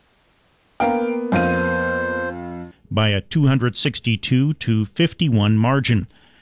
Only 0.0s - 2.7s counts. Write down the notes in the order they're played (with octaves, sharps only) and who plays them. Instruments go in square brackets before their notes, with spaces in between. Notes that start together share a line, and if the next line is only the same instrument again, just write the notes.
[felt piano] A#3 B3 [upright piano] A#4 F5 G5
[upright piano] F2 F5 D#7 [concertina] C5